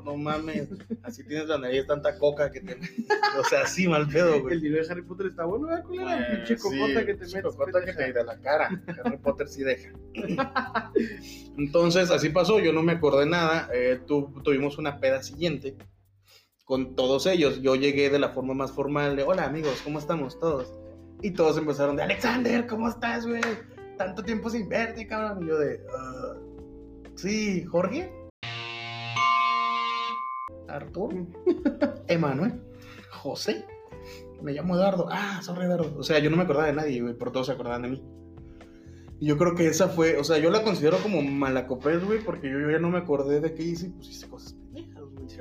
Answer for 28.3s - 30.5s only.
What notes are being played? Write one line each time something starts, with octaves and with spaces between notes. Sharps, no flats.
A#2
A#3 F5 C6 D6 C#7